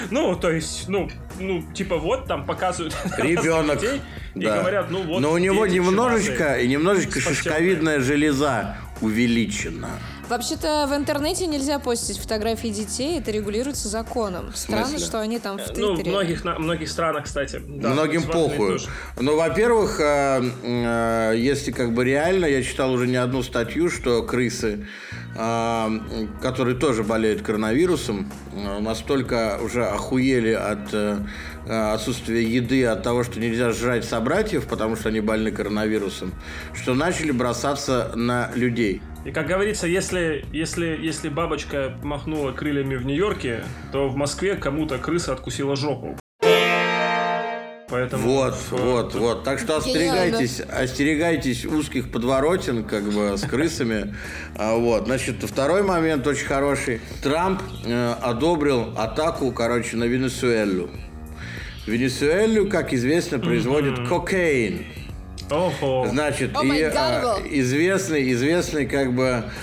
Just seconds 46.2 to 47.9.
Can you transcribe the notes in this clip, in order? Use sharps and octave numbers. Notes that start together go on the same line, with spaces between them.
F3 A#3 A4 D#5